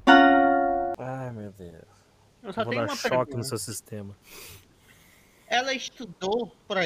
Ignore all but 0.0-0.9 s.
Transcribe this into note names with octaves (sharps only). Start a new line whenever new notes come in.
C#4 F4 F5 F#5 A#5